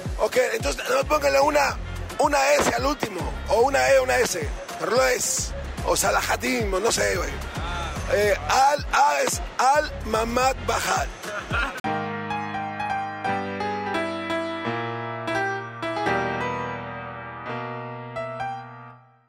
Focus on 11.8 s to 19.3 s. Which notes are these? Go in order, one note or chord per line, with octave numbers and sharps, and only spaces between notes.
G#2 D#3 A#3 G5
G#5
G5
G#5
G5
G2 G3 B3 G5
G#4
G4
E4
E4
A#2 A#3
E4
G4
E4
G#4
E2 B2 G3 A#3 G4
B4
B2 A#3
E5
G5